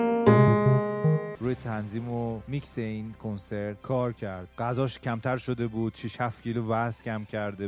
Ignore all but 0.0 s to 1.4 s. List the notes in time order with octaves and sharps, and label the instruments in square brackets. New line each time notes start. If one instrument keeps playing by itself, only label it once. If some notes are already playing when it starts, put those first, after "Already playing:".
Already playing: [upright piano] A#3
[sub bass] A#2 [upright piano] G#3
[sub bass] C3
A#2
C3
D#3